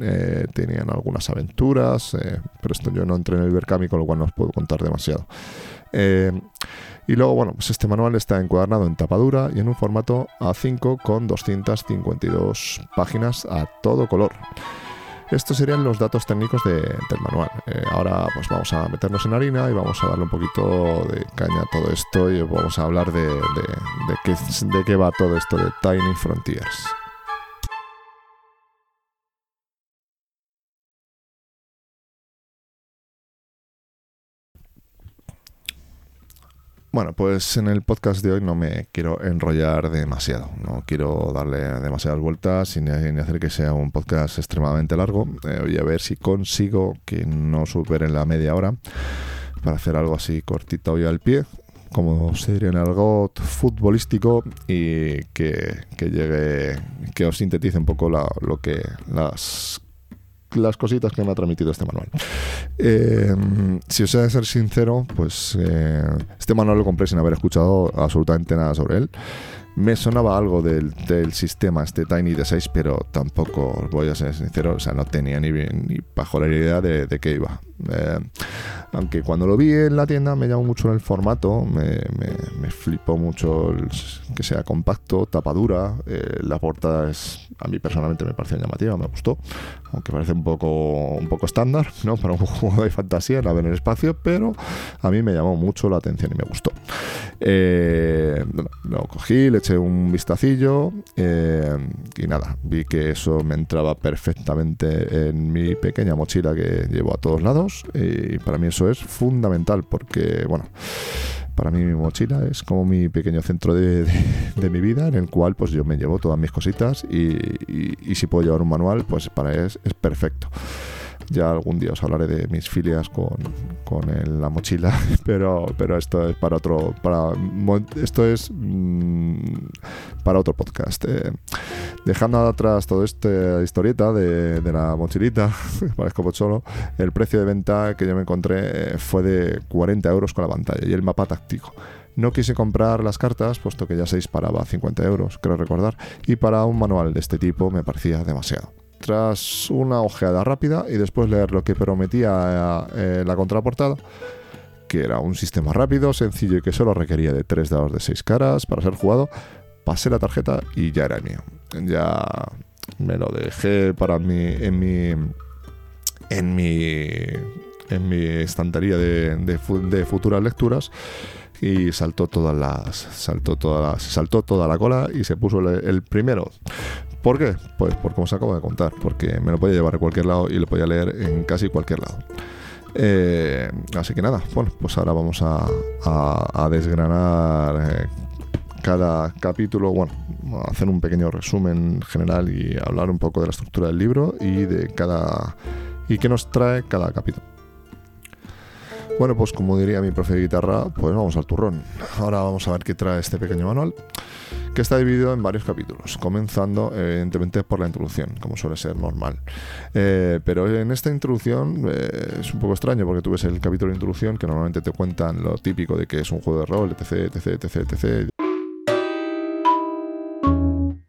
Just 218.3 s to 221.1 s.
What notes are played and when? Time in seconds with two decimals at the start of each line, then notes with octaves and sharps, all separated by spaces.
218.39 D#4 F#4
218.87 D#4 E4 F#4 G4 D5
219.65 B5
220.43 E2 C#4 C#6